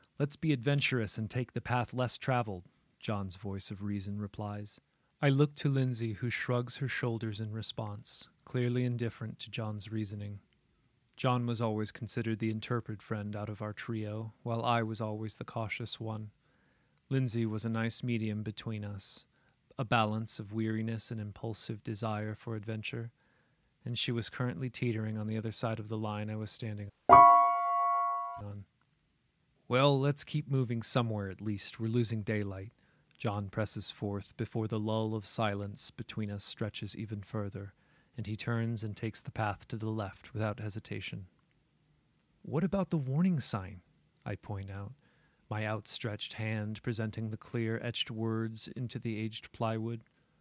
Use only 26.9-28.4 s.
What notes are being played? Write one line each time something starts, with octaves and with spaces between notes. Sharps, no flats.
F5 B5 C#6